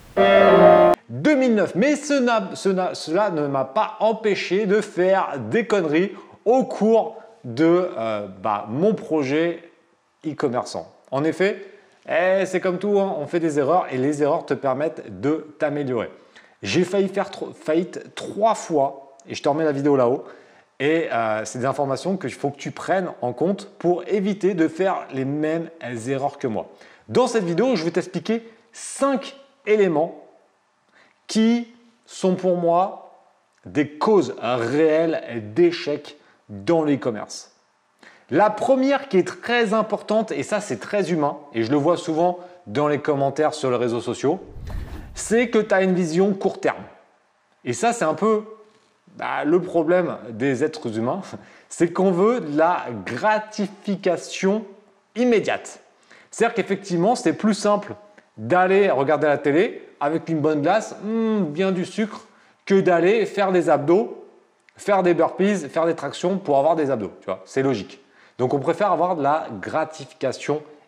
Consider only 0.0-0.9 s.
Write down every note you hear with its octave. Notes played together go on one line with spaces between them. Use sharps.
G3 D#5 F5
E5
C#5 D#5
F3
F#5
D#5 F5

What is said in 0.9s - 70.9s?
2009. Mais cela ne m'a pas empêché de faire des conneries au cours de euh, bah, mon projet e-commerçant. En effet, eh, c'est comme tout, hein, on fait des erreurs et les erreurs te permettent de t'améliorer. J'ai failli faire faillite trois fois et je te remets la vidéo là-haut. Et euh, c'est des informations qu'il faut que tu prennes en compte pour éviter de faire les mêmes erreurs que moi. Dans cette vidéo, je vais t'expliquer cinq éléments qui sont pour moi des causes réelles d'échec dans l'e-commerce. La première qui est très importante, et ça c'est très humain, et je le vois souvent dans les commentaires sur les réseaux sociaux, c'est que tu as une vision court terme. Et ça c'est un peu bah, le problème des êtres humains, c'est qu'on veut de la gratification immédiate. C'est-à-dire qu'effectivement c'est plus simple d'aller regarder la télé avec une bonne glace, hmm, bien du sucre, que d'aller faire des abdos, faire des burpees, faire des tractions pour avoir des abdos. C'est logique. Donc on préfère avoir de la gratification